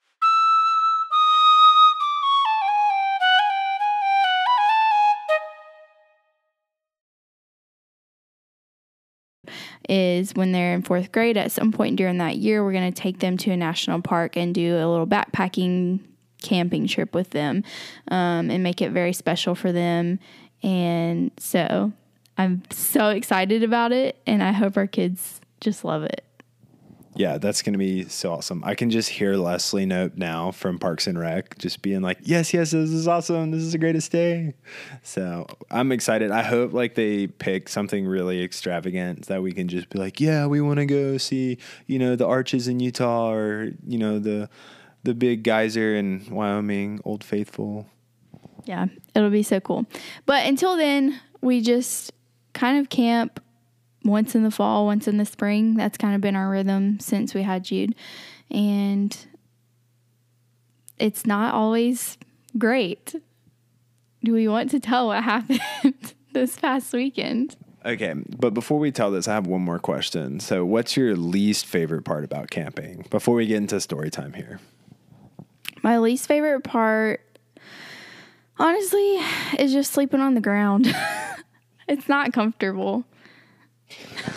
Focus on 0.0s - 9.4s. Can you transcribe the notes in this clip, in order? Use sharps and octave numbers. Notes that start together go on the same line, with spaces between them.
E6
D#6
D6
C#6
A5
G5
G#5
G5
F#5
G#5
G5
G#5
G5
F#5
B5
G#5
A5
G#5
D#5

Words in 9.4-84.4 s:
do is when they're in fourth grade, at some point during that year, we're going to take them to a national park and do a little backpacking camping trip with them um, and make it very special for them. And so I'm so excited about it, and I hope our kids just love it. Yeah, that's going to be so awesome. I can just hear Leslie Knope now from Parks and Rec just being like, yes, yes, this is awesome. This is the greatest day. So I'm excited. I hope like they pick something really extravagant that we can just be like, yeah, we want to go see, you know, the arches in Utah or, you know, the, the big geyser in Wyoming, Old Faithful. Yeah, it'll be so cool. But until then, we just kind of camp once in the fall, once in the spring. That's kind of been our rhythm since we had Jude. And it's not always great. do we want to tell what happened this past weekend? Okay, but before we tell this, I have one more question. So, what's your least favorite part about camping? Before we get into story time here, My least favorite part, honestly, is just sleeping on the ground. it's not comfortable.